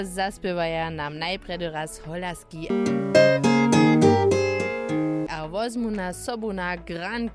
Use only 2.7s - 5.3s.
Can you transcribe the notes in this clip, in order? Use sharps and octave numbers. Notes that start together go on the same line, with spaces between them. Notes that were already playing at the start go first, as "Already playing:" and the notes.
Already playing: G3 A#3
C#3
C#3 C5 D#5
A#3 G#4 C5
D#3 G#4 C5
G2 G4 A#4
G2 G#4 C5
A#3
D#3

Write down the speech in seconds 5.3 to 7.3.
a wozmu na sobu na Gran